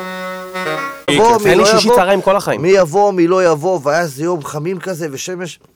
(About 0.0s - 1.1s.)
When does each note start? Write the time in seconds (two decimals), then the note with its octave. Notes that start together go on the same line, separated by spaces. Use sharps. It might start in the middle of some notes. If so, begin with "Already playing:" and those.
Already playing: F#3
0.54 F#3
0.65 D#3
0.76 C#4